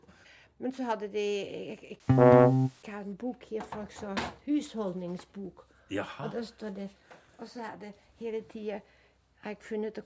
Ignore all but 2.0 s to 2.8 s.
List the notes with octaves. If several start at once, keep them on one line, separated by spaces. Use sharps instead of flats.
C3
B2
C3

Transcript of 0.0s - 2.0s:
Men så hadde de Jeg,